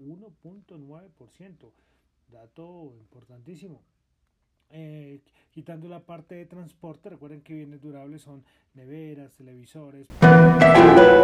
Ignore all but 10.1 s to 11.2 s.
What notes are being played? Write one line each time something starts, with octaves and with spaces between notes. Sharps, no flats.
E3 B3
E2 E5
F#2 A3 E4 F4 G5 G#5
F#3 B4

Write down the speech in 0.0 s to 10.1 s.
1,9%. Dato importantísimo. Eh, quitando la parte de transporte, recuerden que bienes durables son neveras, televisores,